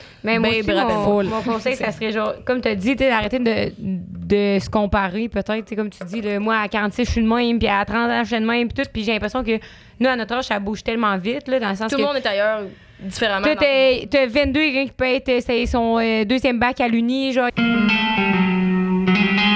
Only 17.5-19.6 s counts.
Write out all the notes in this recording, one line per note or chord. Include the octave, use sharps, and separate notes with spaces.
A#3
G#3
A3
G3
F#3
F#3
G#3
G3
G#3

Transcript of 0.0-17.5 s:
Mais moi aussi, mon, mon conseil, ça serait genre, comme tu as dit, d'arrêter de, de se comparer, peut-être. Comme tu dis, là, moi, à 46, je suis de même, puis à 30 ans, je suis de même, puis tout. Puis j'ai l'impression que nous, à notre âge, ça bouge tellement vite, là, dans le sens Tout le monde est ailleurs différemment. T'as t'as 22, quelqu'un qui peut être c'est son euh, deuxième bac à l'Uni, genre,